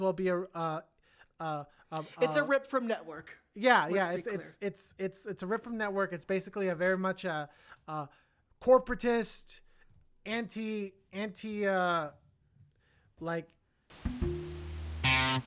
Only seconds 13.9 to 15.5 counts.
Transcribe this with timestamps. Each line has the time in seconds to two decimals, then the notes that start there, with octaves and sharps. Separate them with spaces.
14.05 B3
14.22 D#2 F4
15.05 C3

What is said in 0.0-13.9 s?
well be a uh, uh, uh, it's uh, a rip from Network. yeah, Let's yeah. It's it's it's it's it's a rip from Network. It's basically a very much a, a corporatist, anti anti uh, like